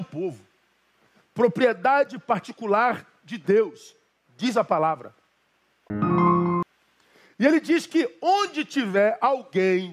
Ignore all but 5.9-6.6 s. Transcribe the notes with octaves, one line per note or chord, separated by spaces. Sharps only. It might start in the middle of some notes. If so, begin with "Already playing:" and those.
Already playing: G#2
F3 D#6
C#6
C6
C#6
C6